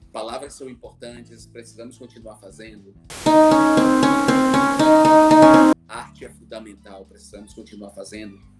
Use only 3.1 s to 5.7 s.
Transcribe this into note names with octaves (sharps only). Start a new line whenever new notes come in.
D#4
C#4
C4
C#4
C4
C#4
D#4
D#4
D#4
C#4
C4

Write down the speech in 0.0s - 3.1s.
Palavras são importantes, precisamos continuar fazendo.